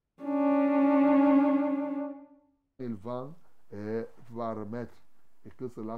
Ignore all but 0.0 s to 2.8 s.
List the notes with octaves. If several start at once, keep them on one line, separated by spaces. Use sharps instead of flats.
C#4 D4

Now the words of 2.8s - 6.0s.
il vend, eh, va remettre et que cela